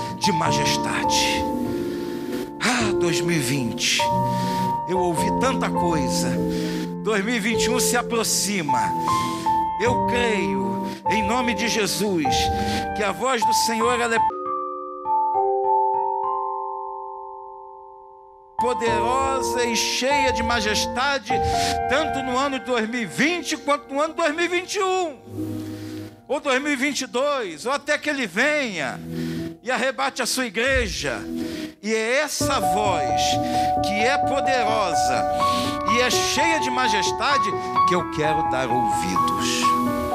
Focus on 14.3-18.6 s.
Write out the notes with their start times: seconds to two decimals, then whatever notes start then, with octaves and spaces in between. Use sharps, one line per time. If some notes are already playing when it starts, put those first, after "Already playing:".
Already playing: D4 F#4 C5 D#6
14.46 D6
15.05 A5
15.34 G4 C5 G5
15.64 A5
15.94 A#5
16.23 C6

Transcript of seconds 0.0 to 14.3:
de majestade. Ah, 2020, eu ouvi tanta coisa. 2021 se aproxima. Eu creio, em nome de Jesus, que a voz do Senhor ela é